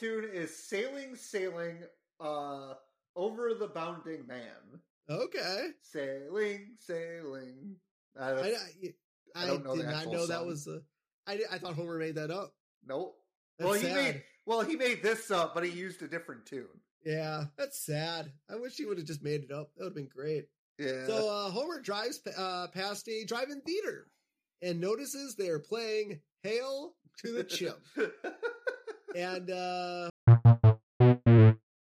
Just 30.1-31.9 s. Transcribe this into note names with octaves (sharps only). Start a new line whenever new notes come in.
A#2
A#2
A2
B2
A#2
A2